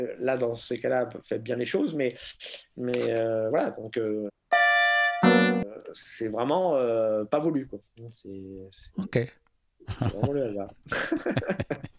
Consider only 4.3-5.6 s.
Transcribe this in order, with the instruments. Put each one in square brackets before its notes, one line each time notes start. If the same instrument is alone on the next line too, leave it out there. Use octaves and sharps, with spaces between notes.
[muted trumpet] D5 [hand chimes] F5
[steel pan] F#3 A#3 B3 [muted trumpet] D4